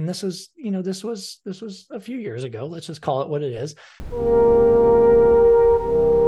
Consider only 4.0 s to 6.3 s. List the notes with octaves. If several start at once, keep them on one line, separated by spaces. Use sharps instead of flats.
C#2 C3 F3 A#3 G4 A#4
C2 C3 E3 G4 A#4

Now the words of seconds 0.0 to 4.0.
And this was you know this was this was a few years ago. Let's just call it what it is